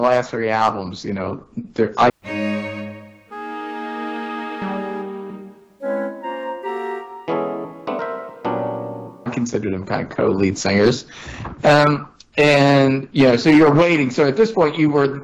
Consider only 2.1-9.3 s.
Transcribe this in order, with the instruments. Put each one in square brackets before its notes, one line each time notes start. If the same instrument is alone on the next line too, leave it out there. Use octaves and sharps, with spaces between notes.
[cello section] G#2 D#4 C#5
[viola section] A#3 D#4 [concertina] G#4
[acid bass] G3
[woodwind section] G#3 C4 C#4 E4 B4 C#5
A#3 C#4 F4 C5 A#5
A#3 F#4 G4 A4 A#5
[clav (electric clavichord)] E3 G#3 B3 C#4 G#4 A4
G3 A3 B3 C4 D4
A#4 C5 E5
A#2 F#3 G3 B3 C#4 D4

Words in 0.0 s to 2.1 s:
last three albums. You know, I